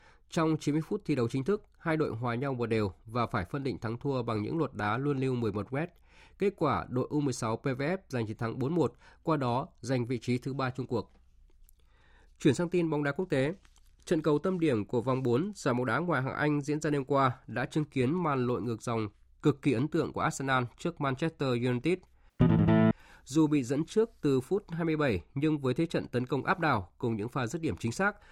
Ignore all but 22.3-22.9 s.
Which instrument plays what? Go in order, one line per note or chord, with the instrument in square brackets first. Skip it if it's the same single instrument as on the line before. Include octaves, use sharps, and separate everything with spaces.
[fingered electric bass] B2 [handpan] E3
[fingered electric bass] A2
G#2
A2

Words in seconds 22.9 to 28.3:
Dù bị dẫn trước từ phút 27 nhưng với thế trận tấn công áp đảo cùng những pha dứt điểm chính xác,